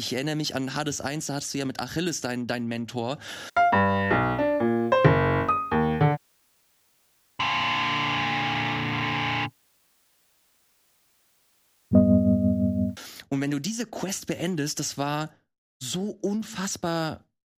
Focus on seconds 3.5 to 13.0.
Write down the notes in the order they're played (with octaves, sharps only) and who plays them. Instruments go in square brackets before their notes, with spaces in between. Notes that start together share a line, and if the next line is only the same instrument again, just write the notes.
[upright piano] F5
G2
B1
D4
A#2
C5
F#1
D#6
D#2
D3
[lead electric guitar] A#2 D3
[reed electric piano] F2 G#2 G3 B3 D#5